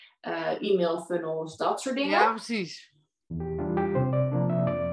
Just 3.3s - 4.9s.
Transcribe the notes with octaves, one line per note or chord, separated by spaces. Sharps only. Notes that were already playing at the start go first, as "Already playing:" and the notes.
Already playing: E2
G4
E3 G3 D4 F4
G4
C3 C5
D5
F3 A#3 D4
E5
F2 D5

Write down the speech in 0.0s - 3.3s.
uh, e-mail funnels, dat soort dingen. Ja, precies.